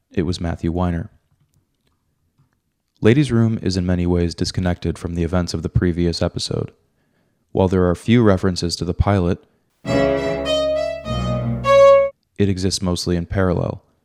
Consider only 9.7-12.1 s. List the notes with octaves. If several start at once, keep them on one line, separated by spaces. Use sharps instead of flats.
C#2 C#3 E3 E5
E5
D#5
E5
B1 A#2 D#5
C#5